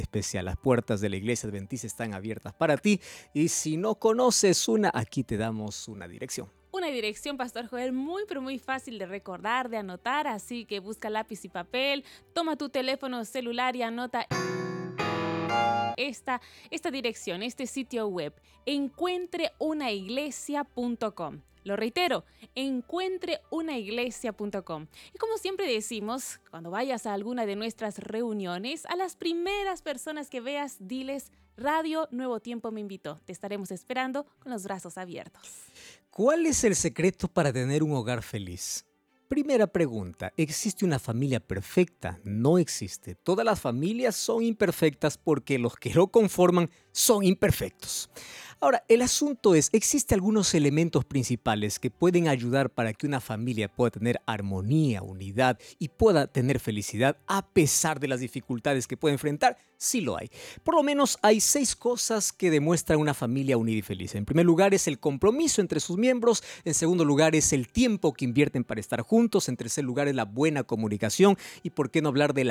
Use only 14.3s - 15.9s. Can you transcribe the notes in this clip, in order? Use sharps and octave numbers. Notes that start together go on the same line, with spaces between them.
C3 E3 F#3 B3 F4 F#4
G#2 E3 B3 F4 G#4 D#5
A#2 F5 G#5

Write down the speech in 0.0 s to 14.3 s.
especial. Las puertas de la iglesia adventista están abiertas para ti. Y si no conoces una, aquí te damos una dirección una dirección, Pastor Joel, muy pero muy fácil de recordar, de anotar, así que busca lápiz y papel, toma tu teléfono celular y anota